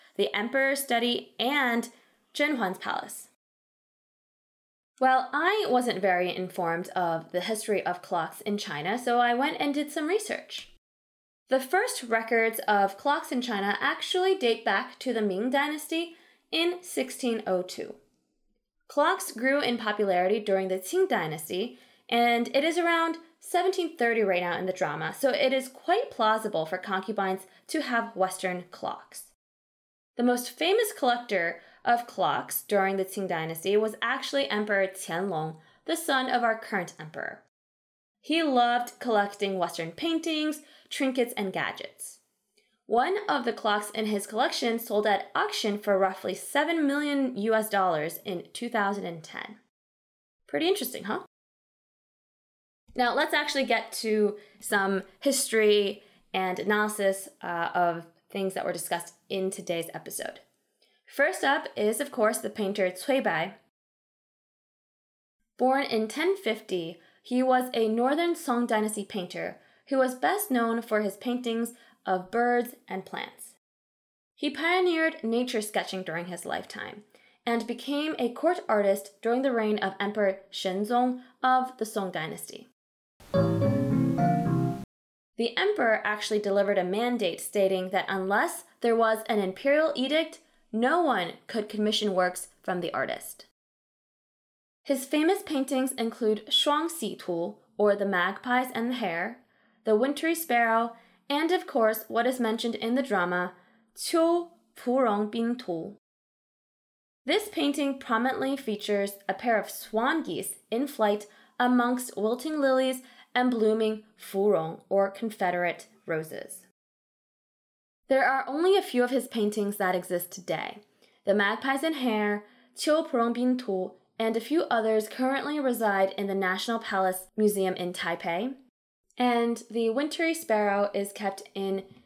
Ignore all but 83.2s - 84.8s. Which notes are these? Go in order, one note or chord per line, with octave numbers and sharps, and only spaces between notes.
A2 E3 G3 C#5
B2 G#3 C#4 C#5
C3 E3 A3 C4
D3 F3 A#3 C#4 F5
C3 E3 G3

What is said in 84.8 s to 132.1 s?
The emperor actually delivered a mandate stating that unless there was an imperial edict, no one could commission works from the artist. His famous paintings include Shuang Si Tu, or the magpies and the hare, the wintry sparrow, and of course what is mentioned in the drama, Qiu Purong Bing Tu. This painting prominently features a pair of swan geese in flight amongst wilting lilies and blooming furong or Confederate roses. There are only a few of his paintings that exist today. The Magpies and Hare, Qiu Purong Bin Tu, and a few others currently reside in the National Palace Museum in Taipei. And the Wintry Sparrow is kept in